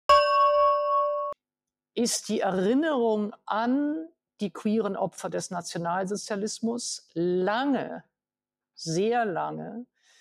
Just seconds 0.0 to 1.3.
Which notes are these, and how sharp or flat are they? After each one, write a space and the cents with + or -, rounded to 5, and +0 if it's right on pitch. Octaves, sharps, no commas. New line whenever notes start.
D5 +0 C#6 +0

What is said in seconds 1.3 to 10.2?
ist die Erinnerung an die queeren Opfer des Nationalsozialismus lange, sehr lange